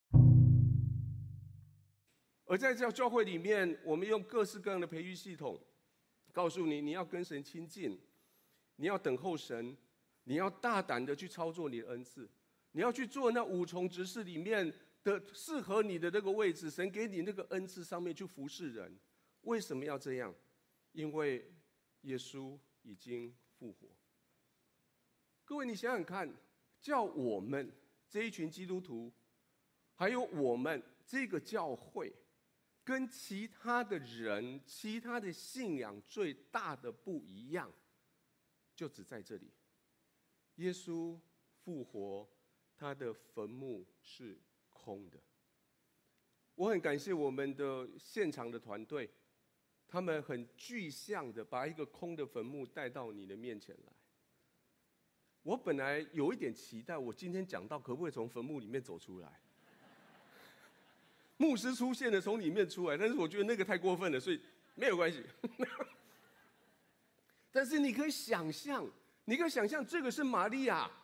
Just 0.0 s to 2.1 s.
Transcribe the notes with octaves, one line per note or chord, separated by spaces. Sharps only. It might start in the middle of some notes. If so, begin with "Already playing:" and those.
G1 B2 D#3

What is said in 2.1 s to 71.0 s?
而在这教会里面，我们用各式各样的培育系统，告诉你，你要跟神亲近，你要等候神，你要大胆的去操作你的恩赐，你要去做那五重职事里面的适合你的那个位置，神给你那个恩赐上面去服侍人。为什么要这样？因为耶稣已经复活。各位，你想想看。叫我们这一群基督徒，还有我们这个教会，跟其他的人、其他的信仰最大的不一样，就只在这里：耶稣复活，他的坟墓是空的。我很感谢我们的现场的团队，他们很具象的把一个空的坟墓带到你的面前来。我本来有一点期待，我今天讲到可不可以从坟墓里面走出来？牧师出现了，从里面出来，但是我觉得那个太过分了，所以没有关系。但是你可以想象，你可以想象这个是玛利亚